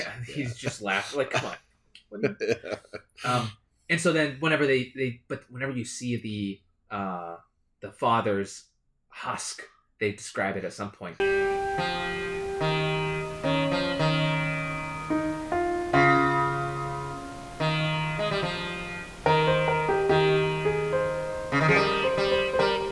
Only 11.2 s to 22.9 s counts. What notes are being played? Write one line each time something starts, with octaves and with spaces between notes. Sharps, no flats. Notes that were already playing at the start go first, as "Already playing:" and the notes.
Already playing: G3 G4
F3
D#3
D#3 C#4
F3
D#3
D#4
F4
C#3 F4
D#3
G#3
G3
F3
D#3 A#4
C5
A#4
G4
D#3 G4
G#4
C5
C#3
D#3
F3 G#4
G3 A#4
C5
G3
C5
C5
G3 A#4